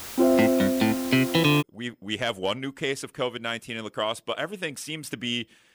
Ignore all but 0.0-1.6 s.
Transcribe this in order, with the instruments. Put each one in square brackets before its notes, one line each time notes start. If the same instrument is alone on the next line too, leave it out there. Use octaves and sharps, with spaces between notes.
[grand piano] C4 F4 C5 E5
[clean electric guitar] A2
G2
A2
C3
E3
D3